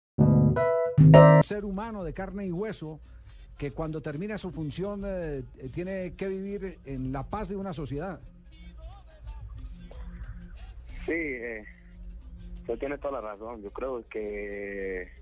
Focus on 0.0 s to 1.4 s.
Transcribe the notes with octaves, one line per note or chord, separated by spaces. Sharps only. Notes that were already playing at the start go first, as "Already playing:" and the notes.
D2 G#2 B2
B4 E5
G#1 C3 D#3 C4
C5 D5 E5 A#5